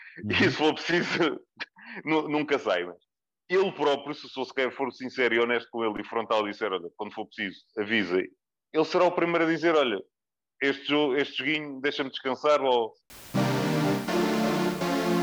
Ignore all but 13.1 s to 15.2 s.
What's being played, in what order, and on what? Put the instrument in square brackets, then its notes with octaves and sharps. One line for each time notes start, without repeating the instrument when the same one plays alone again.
[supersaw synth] C3 D#3 G3 A#3 D4
D#3 F#3 A3 D4 F4
F3 A3 C#4 F4